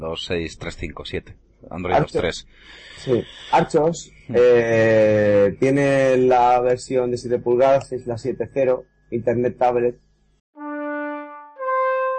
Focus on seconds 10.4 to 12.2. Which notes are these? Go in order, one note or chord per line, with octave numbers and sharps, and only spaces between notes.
D4
C5